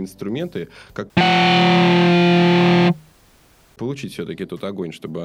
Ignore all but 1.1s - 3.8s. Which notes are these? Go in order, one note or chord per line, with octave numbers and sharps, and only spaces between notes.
F3 F#5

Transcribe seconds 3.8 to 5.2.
получить все-таки тот огонь, чтобы